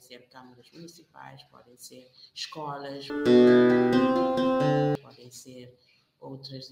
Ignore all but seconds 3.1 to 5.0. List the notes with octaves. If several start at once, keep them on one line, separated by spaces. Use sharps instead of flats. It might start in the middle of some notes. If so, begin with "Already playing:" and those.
Already playing: D4 A4
B2
E4
G4
C4
F4
C4
D3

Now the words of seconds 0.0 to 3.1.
ser câmaras municipais, podem ser escolas,